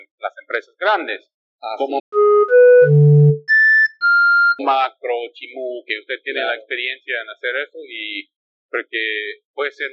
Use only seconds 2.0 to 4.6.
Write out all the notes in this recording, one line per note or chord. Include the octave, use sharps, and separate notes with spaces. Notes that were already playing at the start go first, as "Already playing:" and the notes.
G#4
B4
D3
A6
F6